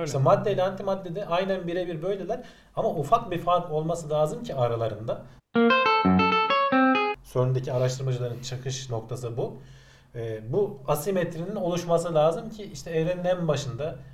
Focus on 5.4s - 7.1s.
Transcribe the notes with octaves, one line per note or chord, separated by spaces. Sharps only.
A#3
C5
A4
F#2
A4
A4
C#5
C4
G#4